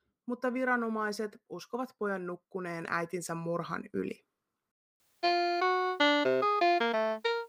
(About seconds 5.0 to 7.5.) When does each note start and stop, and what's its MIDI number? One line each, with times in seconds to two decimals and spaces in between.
5.23 5.62 65
5.62 5.93 66
6.00 6.24 62
6.25 6.40 48
6.42 6.56 68
6.61 6.79 65
6.80 6.91 58
6.93 7.14 57
7.25 7.41 70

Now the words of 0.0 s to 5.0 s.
mutta viranomaiset uskovat pojan nukkuneen äitinsä murhan yli.